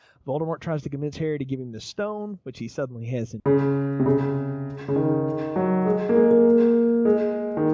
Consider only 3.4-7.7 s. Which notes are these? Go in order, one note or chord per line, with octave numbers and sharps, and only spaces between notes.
C#3
C3
C#3
C#3
D#3
F#3
G#3
A#3
G#3
A#3
G#3
D#3